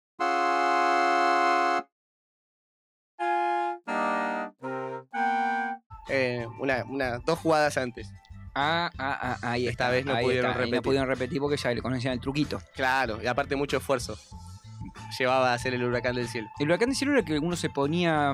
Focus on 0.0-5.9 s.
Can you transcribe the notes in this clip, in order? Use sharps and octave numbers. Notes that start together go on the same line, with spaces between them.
C#4 F4 G#4 F#5 C6 E6
F4 G#5
G3 A#3 D4 D#4 D#5 F#5
C3 C4 A#4
A#3 B3 F#5 G5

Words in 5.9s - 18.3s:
eh, una, una, dos jugadas antes. Ah, ah, ah, ahí Esta está, vez no ahí pudieron está, repetir. No pudieron repetir porque ya le conocían el truquito. Claro, y aparte mucho esfuerzo. Llevaba a hacer el huracán del cielo. El huracán de cielo era que uno se ponía.